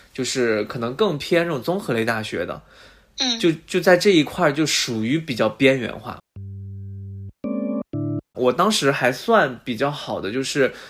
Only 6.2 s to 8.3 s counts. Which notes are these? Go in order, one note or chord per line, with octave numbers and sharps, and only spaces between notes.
G2
G#3 A#3 C4 C#4 D5
A2 D3 D4 E4